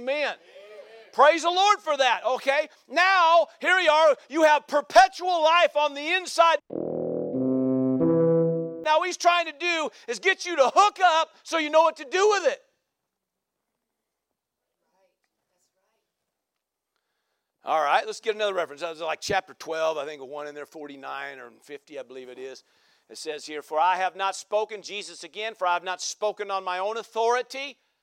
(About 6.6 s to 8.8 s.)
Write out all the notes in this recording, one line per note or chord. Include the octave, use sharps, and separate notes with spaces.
E1
C3
E3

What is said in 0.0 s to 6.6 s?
amen? Praise the Lord for that, okay? Now, here you are. You have perpetual life on the inside.